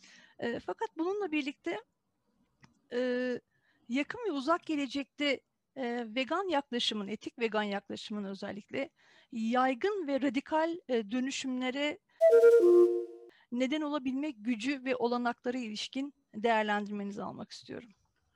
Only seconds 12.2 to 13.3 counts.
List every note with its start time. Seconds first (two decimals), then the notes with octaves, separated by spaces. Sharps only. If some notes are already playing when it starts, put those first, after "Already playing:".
12.21 E5
12.31 A#4
12.41 A#4
12.51 A#4
12.61 F4